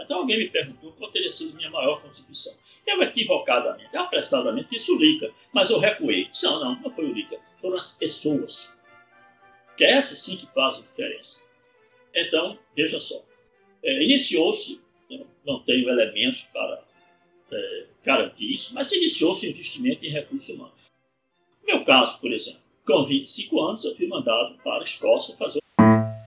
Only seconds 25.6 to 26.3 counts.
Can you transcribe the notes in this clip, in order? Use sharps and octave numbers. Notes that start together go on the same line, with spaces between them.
A2